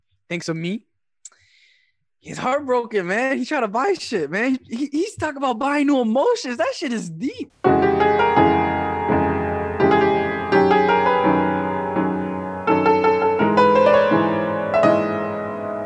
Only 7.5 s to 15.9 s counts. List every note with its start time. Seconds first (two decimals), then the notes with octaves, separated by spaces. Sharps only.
7.64 F2 C#3 E3 G#3 F#4
7.82 G4
8.00 G#4
8.19 A#4
8.36 F2 C#3 E3 G#3 G#4
9.09 F2 C#3 E3 G#3
9.80 F2 C#3 E3 G#3 G4
9.91 G#4
10.01 G4
10.52 F#2 D#3 F#3 G4
10.71 G#4
10.89 A#4
11.06 B4
11.24 F#2 D#3 F#3
11.96 F#2 D#3 F#3
12.67 F#2 D#3 F#3 A4
12.86 A4
13.04 A4
13.22 A4
13.39 G#2 E3 G#3 A#4
13.57 B4
13.75 C5
13.86 D5
13.93 C#5
14.11 G#2 E3 G#3
14.74 E5
14.83 G#2 E3 G#3 D#5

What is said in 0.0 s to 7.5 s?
thinks of me. He's heartbroken, man. He trying to buy shit, man. He, he's talking about buying new emotions. That shit is deep,